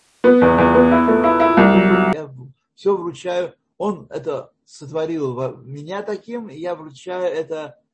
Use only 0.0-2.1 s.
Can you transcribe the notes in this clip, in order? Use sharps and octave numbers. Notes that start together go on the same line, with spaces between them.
B3
E2
E2
B3
E4
A3
E4
E4
C2
F#3
F#3